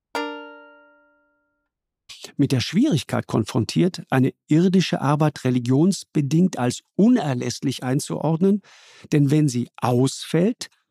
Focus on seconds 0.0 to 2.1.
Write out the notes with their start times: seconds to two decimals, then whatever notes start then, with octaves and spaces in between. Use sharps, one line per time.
0.15 D4 A#4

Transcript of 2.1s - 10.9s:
mit der Schwierigkeit konfrontiert, eine irdische Arbeit religionsbedingt als unerlässlich einzuordnen, denn wenn sie ausfällt,